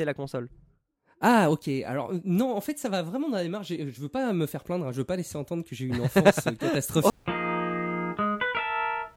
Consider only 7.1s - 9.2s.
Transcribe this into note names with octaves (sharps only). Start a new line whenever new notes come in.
F3 A#3 D#4 G#4
G#3
B4
A#4 E5 A5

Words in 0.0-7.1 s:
la console. Ah ok. Alors euh, non, en fait ça va vraiment dans la démarche. Je veux pas me faire plaindre. hein. Je veux pas laisser entendre que j'ai eu une enfance catastrophique.